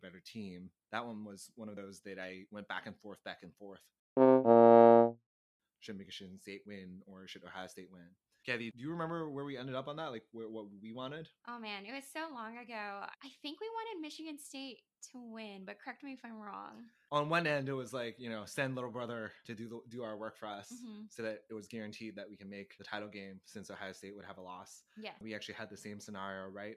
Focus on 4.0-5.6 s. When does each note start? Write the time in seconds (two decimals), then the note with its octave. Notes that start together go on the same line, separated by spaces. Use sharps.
4.17 C3
4.45 A#2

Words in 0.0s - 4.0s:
better team. That one was one of those that I went back and forth, back and forth.